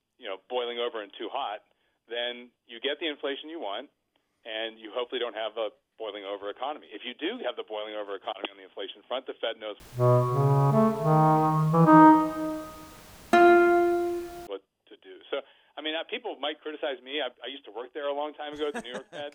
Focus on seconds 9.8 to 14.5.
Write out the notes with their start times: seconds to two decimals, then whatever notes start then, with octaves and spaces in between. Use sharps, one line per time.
9.95 B2
10.28 C#3
10.72 A3
10.98 D#3
11.73 E3
11.86 D#4
13.33 F4